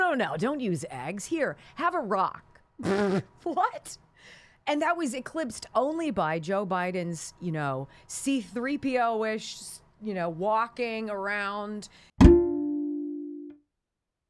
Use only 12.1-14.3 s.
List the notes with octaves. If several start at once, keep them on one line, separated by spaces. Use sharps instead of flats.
D4 F4